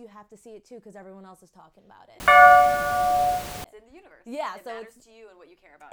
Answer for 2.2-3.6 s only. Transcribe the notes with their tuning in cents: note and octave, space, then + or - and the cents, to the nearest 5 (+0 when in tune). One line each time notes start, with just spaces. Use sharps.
D5 -15 F#5 -35